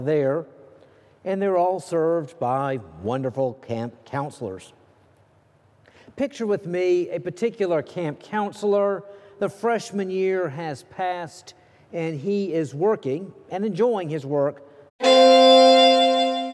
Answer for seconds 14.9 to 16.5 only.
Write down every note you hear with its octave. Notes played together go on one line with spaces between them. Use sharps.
C4 F5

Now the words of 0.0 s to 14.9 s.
there, and they're all served by wonderful camp counselors. Picture with me a particular camp counselor. The freshman year has passed, and he is working and enjoying his work